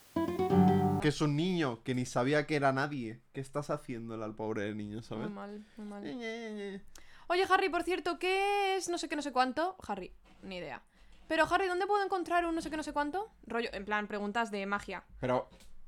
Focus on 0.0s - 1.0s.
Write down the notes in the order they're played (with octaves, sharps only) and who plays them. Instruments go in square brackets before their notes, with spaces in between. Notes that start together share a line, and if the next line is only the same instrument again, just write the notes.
[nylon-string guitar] E4
F4
F#4
G2 D3 F#3 G4
G4